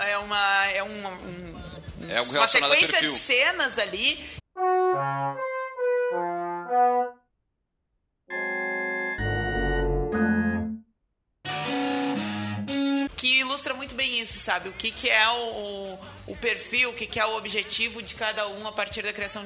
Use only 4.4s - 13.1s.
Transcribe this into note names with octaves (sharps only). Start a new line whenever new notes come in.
F#4
C#3
C5
B4
F3
B3
F#3 G#3 C4 G#5 A5 C6
G#1 D2 A#2 D3 F#5 A#5
F#1
F2 G#3 A3 D#6 F#6
F#4 D5
B3 C#4
G#2
C#4